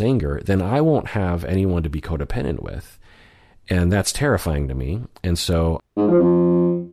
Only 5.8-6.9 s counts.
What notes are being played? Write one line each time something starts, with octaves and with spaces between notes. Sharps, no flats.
G#2
F3
F2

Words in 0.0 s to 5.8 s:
anger, then I won't have anyone to be codependent with. And that's terrifying to me. And so